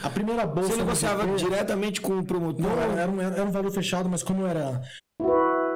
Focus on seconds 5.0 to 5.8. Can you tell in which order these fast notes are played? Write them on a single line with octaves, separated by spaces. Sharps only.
E4 F#4 B4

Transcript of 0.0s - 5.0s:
A primeira bolsa. Você negociava diretamente com o promotor? Não, era, um, era um valor fechado, mas como era.